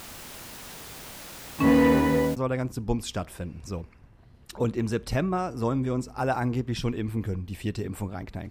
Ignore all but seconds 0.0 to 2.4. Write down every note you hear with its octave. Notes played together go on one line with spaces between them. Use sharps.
D#2 C#4 B4